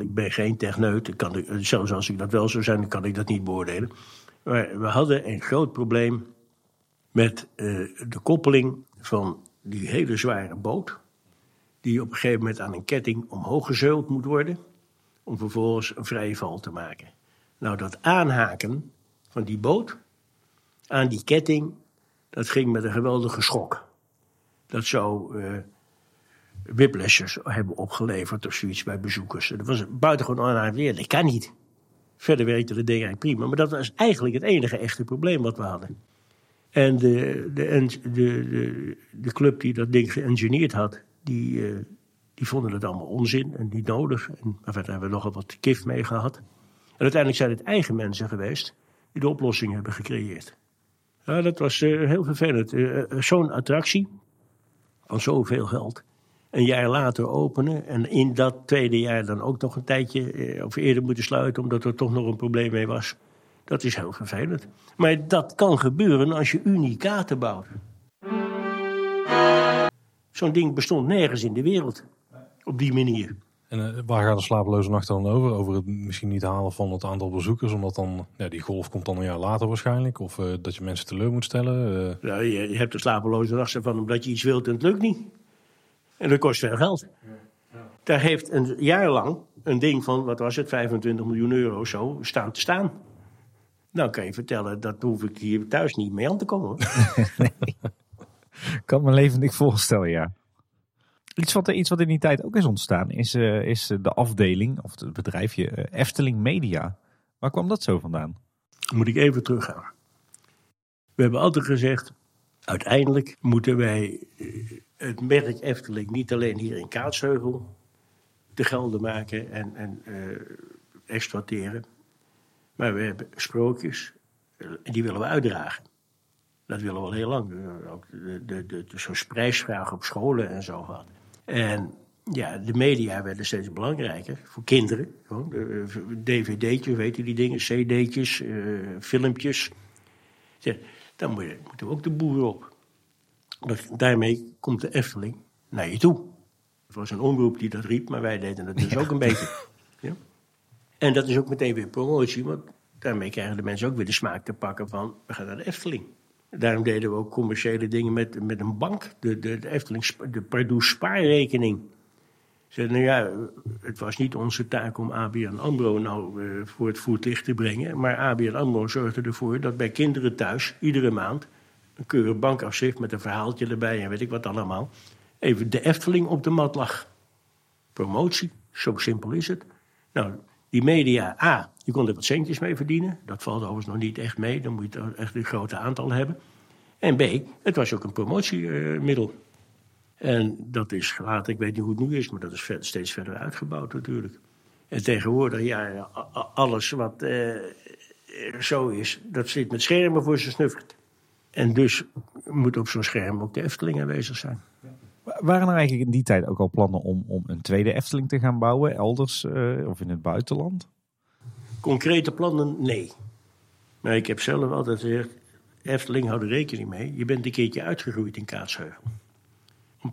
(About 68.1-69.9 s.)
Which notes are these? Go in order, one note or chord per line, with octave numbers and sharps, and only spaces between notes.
G3 A3
G4
D#3 B3 F4 D#5 G#5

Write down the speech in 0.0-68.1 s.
ik ben geen techneut. Ik kan, zelfs als ik dat wel zou zijn, kan ik dat niet beoordelen. Maar we hadden een groot probleem met eh, de koppeling van die hele zware boot. Die op een gegeven moment aan een ketting omhoog gezeuld moet worden. Om vervolgens een vrije val te maken. Nou, dat aanhaken van die boot aan die ketting, dat ging met een geweldige schok. Dat zou eh whiplashes hebben opgeleverd of zoiets bij bezoekers. Dat was buitengewoon onaardig weer. Dat kan niet. Verder werkte de ding eigenlijk prima. Maar dat was eigenlijk het enige echte probleem wat we hadden. En de, de, de, de, club die dat ding geëngineerd had, die, eh, die vonden het allemaal onzin en niet nodig. En maar verder hebben we nogal wat kif mee gehad. En uiteindelijk zijn het eigen mensen geweest die de oplossing hebben gecreëerd. Ja, dat was uh, heel vervelend. Uh, Zo'n attractie van zoveel geld. Een jaar later openen en in dat tweede jaar dan ook nog een tijdje of eerder moeten sluiten omdat er toch nog een probleem mee was. Dat is heel vervelend. Maar dat kan gebeuren als je unicaten bouwt.